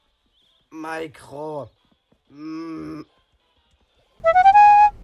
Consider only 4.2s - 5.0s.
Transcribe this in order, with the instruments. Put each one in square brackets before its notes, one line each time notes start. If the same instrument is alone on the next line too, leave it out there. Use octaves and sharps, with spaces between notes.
[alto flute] E5
F#5
G5
G#5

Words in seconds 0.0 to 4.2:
Micro. Mm.